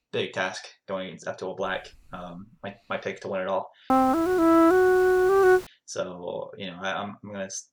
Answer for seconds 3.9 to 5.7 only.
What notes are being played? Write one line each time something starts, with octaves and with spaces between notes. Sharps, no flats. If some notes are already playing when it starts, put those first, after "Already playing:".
Already playing: C4
E4
F#4
E4
F#4
G4
F#4